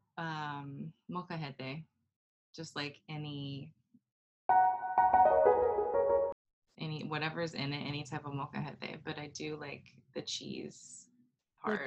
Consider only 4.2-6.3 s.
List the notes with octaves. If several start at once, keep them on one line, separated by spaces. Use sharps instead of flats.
F#5 A#5
F#5 A#5
F#5 A#5
D#5
A#4 C#5
G#4 B4
B4
A#4
G#4
A#4 C#5
A#4 C#5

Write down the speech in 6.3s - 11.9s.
any whatever's in it, any type of molcajete. But I do like the cheese part.